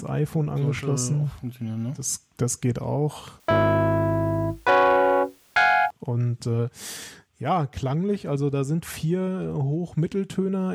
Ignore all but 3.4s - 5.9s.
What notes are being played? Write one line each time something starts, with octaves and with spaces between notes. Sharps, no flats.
G#1 E4
C#4 F#4 B4
F5 F#5 G#5